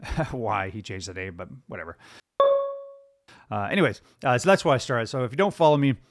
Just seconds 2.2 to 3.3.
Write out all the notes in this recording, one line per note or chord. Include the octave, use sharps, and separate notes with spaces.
C#5